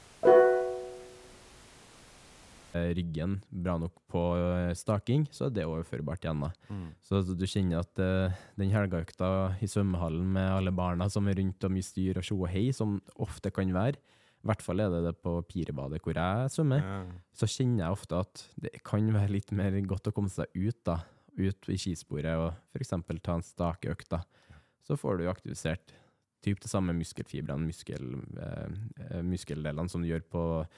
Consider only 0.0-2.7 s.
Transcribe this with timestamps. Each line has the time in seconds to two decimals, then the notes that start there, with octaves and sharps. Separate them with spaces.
0.23 F#4 B4 E5